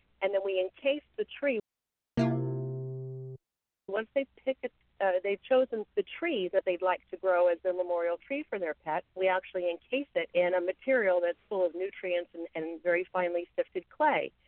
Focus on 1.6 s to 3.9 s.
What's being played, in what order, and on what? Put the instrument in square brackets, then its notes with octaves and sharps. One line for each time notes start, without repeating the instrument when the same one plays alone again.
[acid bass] C3 [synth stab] A#3 E4 F4